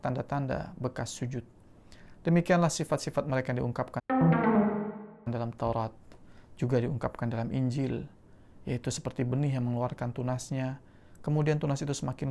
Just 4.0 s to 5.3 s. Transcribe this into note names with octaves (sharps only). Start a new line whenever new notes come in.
C4
E3
A#3
A3
G#3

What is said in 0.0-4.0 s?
tanda-tanda bekas sujud. Demikianlah sifat-sifat mereka yang diungkapkan